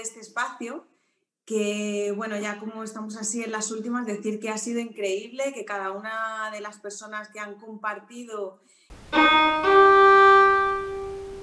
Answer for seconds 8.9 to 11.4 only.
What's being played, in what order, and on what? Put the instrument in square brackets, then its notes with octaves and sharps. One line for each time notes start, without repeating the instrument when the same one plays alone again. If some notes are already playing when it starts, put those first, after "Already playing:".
[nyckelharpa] D#4
G4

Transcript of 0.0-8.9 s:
este espacio, que, bueno, ya como estamos así en las últimas, decir que ha sido increíble, que cada una de las personas que han compartido